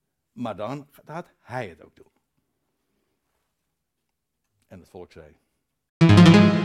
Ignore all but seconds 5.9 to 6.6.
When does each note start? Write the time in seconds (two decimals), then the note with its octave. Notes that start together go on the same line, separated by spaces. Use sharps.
6.01 E3
6.09 G#2
6.17 F3
6.26 E3
6.34 G#3